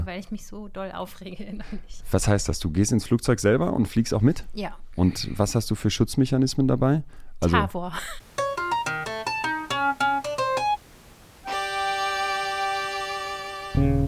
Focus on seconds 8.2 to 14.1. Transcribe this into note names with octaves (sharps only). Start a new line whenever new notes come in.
C#5
F4
A#5
D#3
A3
A5
D#4
C#4
C#4
D4
C5
G#5
G4 D5 G5
D#1 C#3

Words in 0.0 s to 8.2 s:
weil ich mich so doll aufrege innerlich. Was heißt das? Du gehst ins Flugzeug selber und fliegst auch mit? Ja. Und was hast du für Schutzmechanismen dabei? Also, Tavor.